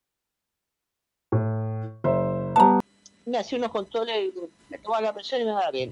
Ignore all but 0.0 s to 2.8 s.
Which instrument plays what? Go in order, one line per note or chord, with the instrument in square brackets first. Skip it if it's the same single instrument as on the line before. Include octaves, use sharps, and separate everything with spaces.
[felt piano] A2
F#1 C5 E5
[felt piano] G3 B3 [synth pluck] A5 A#5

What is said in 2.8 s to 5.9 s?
me hacía unos controles, me tomaba la presión y me daba bien.